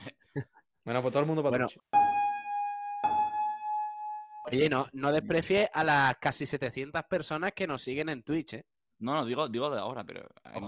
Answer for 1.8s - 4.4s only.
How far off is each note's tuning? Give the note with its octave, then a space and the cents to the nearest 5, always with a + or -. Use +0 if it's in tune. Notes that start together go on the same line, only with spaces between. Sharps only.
G#5 -25
G#5 +30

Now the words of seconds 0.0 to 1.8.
Bueno, pues todo el mundo para Bueno, Twitch.